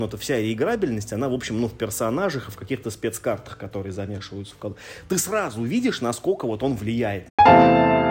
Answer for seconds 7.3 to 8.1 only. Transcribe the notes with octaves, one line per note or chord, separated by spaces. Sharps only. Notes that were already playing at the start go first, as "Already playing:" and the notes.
G#5
E2 C3 E3 A3 C4 F5 A5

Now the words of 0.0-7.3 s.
ну это вся реиграбельность, она, в общем, ну в персонажах и в каких-то спецкартах, которые замешиваются в колоду. Ты сразу видишь, насколько вот он влияет.